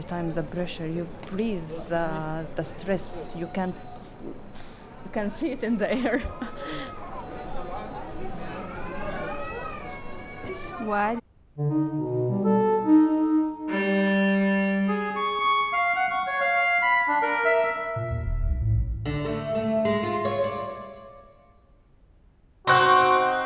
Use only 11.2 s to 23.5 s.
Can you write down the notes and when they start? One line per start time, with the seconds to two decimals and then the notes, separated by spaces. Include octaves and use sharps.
11.58 D3
11.70 D#4
11.93 B2
12.30 G3
12.44 A4
12.83 D#4
13.10 D#4
13.70 G3
14.88 G#4
15.16 C#6
15.40 C#6
15.73 F5
15.96 F#5
16.11 C#6
16.27 C#5
16.40 F5
16.82 B5
17.08 D4
17.22 A#4
17.45 E5
17.96 A#2
18.10 D#2
18.25 D#1
18.47 B1
18.61 A2
18.74 A1
19.06 D3
19.25 A3
19.55 A3
19.85 G#3
20.03 F4
20.25 C#5
20.44 D5
22.67 C4 D#4 F#4 C6 C#6 F#6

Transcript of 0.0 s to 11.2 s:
time the pressure, you breathe the, stress, you can, you can see it in the air. Ouad